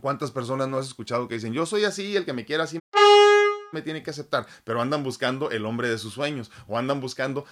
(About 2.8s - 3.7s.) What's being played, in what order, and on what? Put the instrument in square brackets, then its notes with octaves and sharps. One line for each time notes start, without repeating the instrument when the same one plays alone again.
[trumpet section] G#4